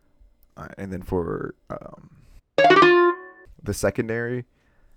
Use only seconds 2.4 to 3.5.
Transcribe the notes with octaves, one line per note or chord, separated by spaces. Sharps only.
C#5
F5
F#4
G4
F4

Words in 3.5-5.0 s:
the secondary,